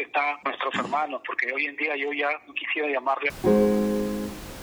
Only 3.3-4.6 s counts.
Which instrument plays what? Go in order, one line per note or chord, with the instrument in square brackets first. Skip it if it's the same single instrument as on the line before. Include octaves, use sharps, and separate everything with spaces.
[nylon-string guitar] G#3 C4 D#4 F#4